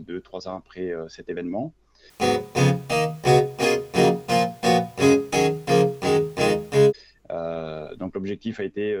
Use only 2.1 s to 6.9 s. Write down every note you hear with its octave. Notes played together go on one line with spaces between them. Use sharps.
G#2 F#3 B3
F2 C#3 F3 B3
D#3 A#3 D#4
C#2 B2 F#3 B3 F#4
B2 A#3 C#4 F4 G#4
F2 C#3 F#3 A#3 D#4
A#2 F3 A#3 F4
A#2 F3 B3 F#4
F#2 C#3 G#3 C#4 G#4
D#3 F#3 C#4 G#4
C#3 F3 A#3
F#2 D#3 G#3
F2 D#3 G#3 D#4
C#3 G#3